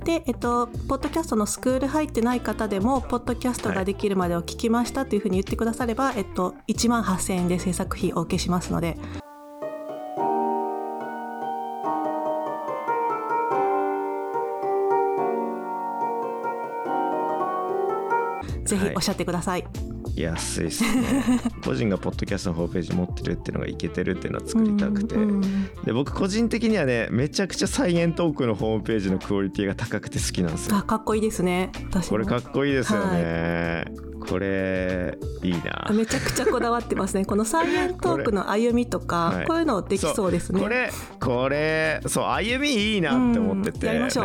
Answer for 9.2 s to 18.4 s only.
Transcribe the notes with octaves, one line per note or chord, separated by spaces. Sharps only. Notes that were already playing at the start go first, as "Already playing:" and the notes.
Already playing: D4
D#5
F#5
G3 A#3 D#4 F#5
F#5
G5
A3 D#4 F#5
D#5
D#5
D5
C5
A#4
A4
A#4
G3 D4 C5
A#4
G4
A#4
F#3 A#3 D4
A#4
C5
A#4
F#5
F#3 C4 D#4 F#5
D#5
F#5
D#5
F#4
G4
A4
A#4